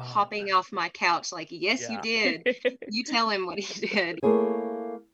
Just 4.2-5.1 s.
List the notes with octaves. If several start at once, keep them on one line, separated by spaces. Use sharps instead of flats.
A3 A#3 E4 G#4 C#5